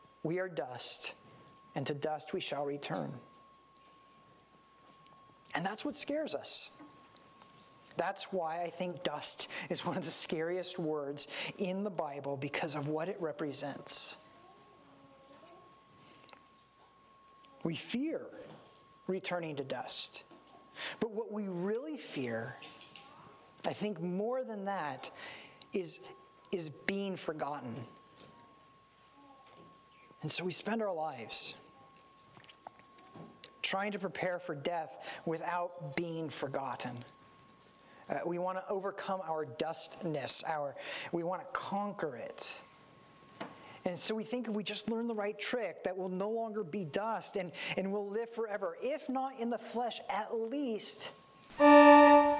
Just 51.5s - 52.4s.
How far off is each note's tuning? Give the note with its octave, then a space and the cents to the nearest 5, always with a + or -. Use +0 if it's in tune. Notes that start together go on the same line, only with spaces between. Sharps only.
D4 -20 D5 +0 A#5 -20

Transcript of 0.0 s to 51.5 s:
we are dust, and to dust we shall return. And that's what scares us. That's why I think dust is one of the scariest words in the Bible because of what it represents. We fear returning to dust. But what we really fear, I think more than that, is, is being forgotten. And so we spend our lives trying to prepare for death without being forgotten. Uh, we want to overcome our dustness, our, we want to conquer it. And so we think if we just learn the right trick, that we'll no longer be dust and, and we'll live forever, if not in the flesh, at least